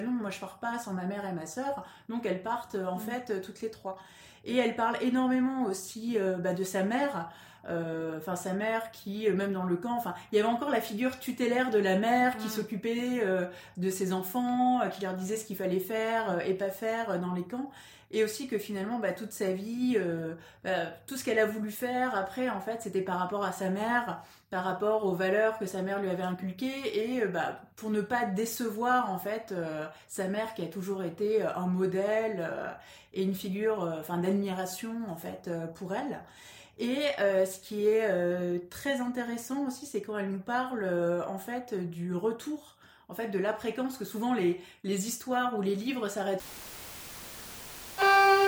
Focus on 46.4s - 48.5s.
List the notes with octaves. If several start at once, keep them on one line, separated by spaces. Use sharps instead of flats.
G4